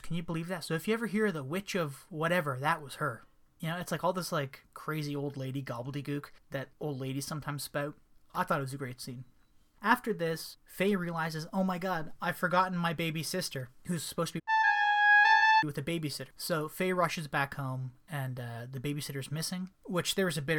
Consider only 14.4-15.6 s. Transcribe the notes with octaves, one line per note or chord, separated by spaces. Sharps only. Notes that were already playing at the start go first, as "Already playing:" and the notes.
A5
G#5
A5
A5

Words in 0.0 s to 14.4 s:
Can you believe that? So if you ever hear the witch of whatever, that was her. You know, it's like all this like crazy old lady gobbledygook that old ladies sometimes spout. I thought it was a great scene. After this, Faye realizes, oh my god, I've forgotten my baby sister, who's supposed to